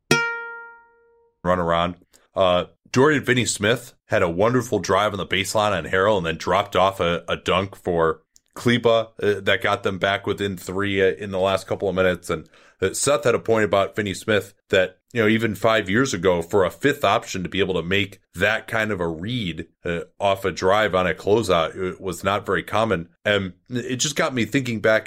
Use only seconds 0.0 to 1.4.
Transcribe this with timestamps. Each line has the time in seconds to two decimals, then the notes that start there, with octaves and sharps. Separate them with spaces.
0.11 A#4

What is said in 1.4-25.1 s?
run around. Uh, Dorian Finney Smith had a wonderful drive on the baseline on Harrell and then dropped off a, a dunk for Kleber uh, that got them back within three uh, in the last couple of minutes. And uh, Seth had a point about Finney Smith that, you know, even five years ago for a fifth option to be able to make that kind of a read uh, off a drive on a closeout it was not very common. And it just got me thinking back